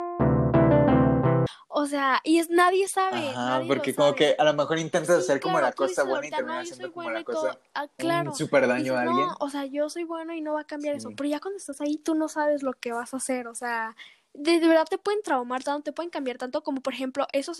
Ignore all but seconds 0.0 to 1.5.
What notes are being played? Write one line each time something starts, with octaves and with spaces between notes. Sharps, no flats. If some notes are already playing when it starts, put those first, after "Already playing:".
Already playing: F4
D2 C3 E3
D2 C3 E3 E4
D4
D2 C3 E3 C4
C3 E3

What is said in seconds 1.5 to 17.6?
O sea, y es nadie sabe. ajá, nadie porque como sabe. que a lo mejor intentas Sí, hacer como la cosa buena y terminas haciendo como la cosa Ah, claro. un super daño Dices, a alguien. no, o sea, yo soy bueno y no va a cambiar eso. Pero ya cuando estás ahí, tú no sabes lo que vas a hacer. O sea, de, de verdad te pueden traumar tanto, te pueden cambiar tanto, como por ejemplo esos